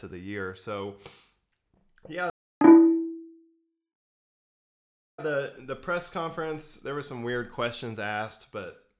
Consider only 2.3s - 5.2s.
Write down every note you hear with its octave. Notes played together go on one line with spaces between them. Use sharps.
D4 E4